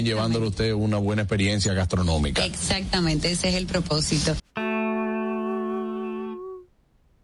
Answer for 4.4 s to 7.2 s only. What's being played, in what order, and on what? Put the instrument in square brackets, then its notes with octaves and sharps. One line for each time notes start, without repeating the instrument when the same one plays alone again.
[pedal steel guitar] A3 [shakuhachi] F#4